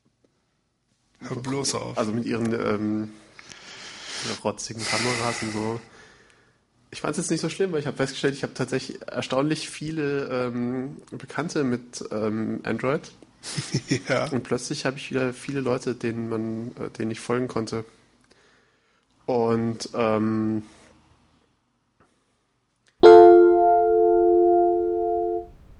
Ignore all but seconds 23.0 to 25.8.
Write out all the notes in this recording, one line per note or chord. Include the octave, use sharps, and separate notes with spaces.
F4 A4 F5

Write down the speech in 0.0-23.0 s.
Hör bloß auf. Also mit ihren ähm, rotzigen Kameras und so. Ich fand es jetzt nicht so schlimm, weil ich habe festgestellt, ich habe tatsächlich erstaunlich viele ähm, Bekannte mit ähm, Android ja. und plötzlich habe ich wieder viele Leute, denen man, äh, denen ich folgen konnte. Und ähm,